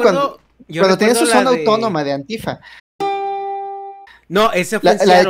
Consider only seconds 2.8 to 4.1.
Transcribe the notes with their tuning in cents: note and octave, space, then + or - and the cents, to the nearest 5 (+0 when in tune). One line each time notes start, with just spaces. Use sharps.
G4 +15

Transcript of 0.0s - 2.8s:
cuando- yo cuando tenían su zona de- autónoma de Antifa.